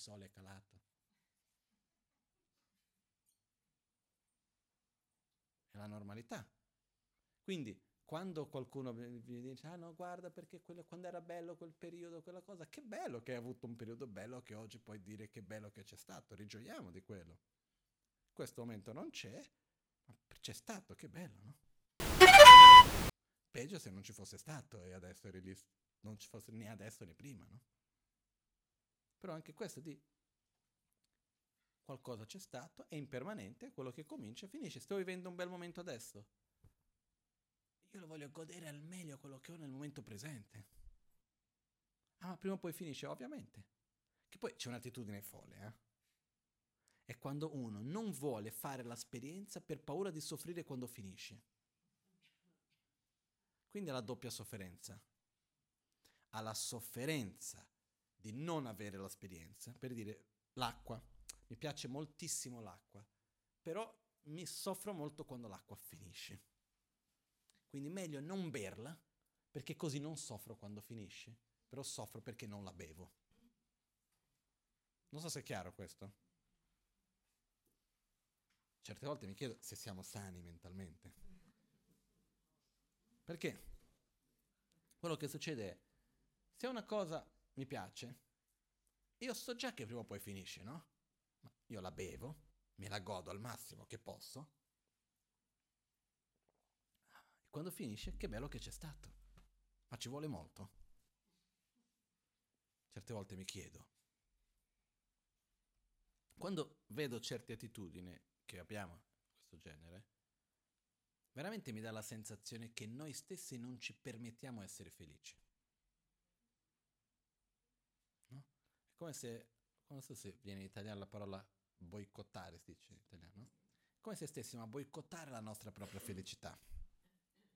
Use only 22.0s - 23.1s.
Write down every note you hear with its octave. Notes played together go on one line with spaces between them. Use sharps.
F#4
F#5
G5
D5
B5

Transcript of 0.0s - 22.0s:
sole è calato. è la normalità. Quindi quando qualcuno vi dice, ah no, guarda perché quello, quando era bello quel periodo, quella cosa, che bello che hai avuto un periodo bello che oggi puoi dire che bello che c'è stato, rigioiamo di quello. Questo momento non c'è, ma c'è stato, che bello, no?